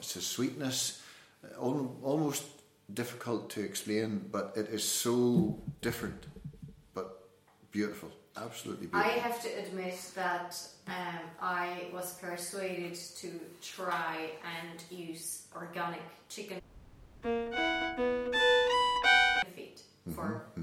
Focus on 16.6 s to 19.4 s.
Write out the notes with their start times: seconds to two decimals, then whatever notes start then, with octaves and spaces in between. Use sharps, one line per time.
17.23 A#3
17.53 E4 F#5
17.97 B3
18.33 B4 A5
18.69 B5
19.04 F#5 G5